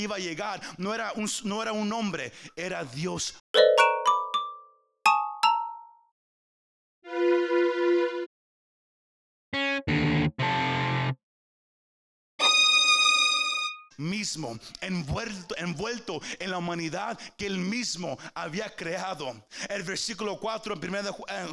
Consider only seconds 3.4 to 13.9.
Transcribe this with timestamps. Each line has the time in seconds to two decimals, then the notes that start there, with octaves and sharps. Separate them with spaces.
3.54 A4 B4 C5 D5 D#5
3.78 A#5 C#6 F#6 D7 E7
4.06 B5 D6
4.34 D6
5.06 G#5 A5 C#6 D#6 D#7 E7
5.43 A5 A#5 E6 F7
7.02 F4 B4
9.54 C#4
9.88 D#2 D3
10.39 C3 A4
12.41 D#6